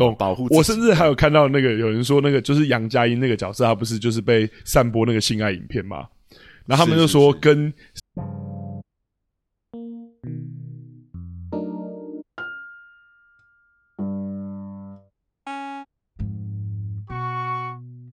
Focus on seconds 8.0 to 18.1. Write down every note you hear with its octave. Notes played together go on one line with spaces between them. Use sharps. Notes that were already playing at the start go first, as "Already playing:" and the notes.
G2 C#3 F3
A#3
B2 D#3
F2
F#3 A3 D4 D#4 A#4
F6
G2
C#4
F2 G#2
B2 F#4 C#6